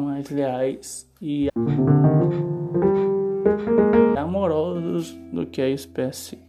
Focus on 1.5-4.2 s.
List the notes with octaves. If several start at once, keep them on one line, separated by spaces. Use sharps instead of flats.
A#2
D3
C3
D3
D#3
F3
F3
G3
G#3
A#3
G#3
A#3